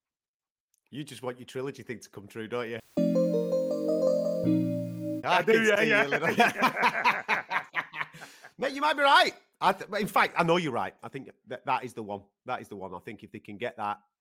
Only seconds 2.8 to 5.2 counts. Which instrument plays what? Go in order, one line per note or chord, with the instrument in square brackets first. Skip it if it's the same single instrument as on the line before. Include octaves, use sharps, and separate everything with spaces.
[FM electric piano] F3 A3 C4 D#4 D5
C5
A#4
C5
D5
D#5
C5
D5
D5
A#2 F3 C4 D#4